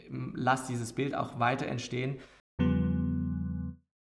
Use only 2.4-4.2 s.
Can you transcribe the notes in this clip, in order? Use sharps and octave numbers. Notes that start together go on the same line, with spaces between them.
E2 C#3 F3 G3 B3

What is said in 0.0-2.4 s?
lasse dieses Bild auch weiter entstehen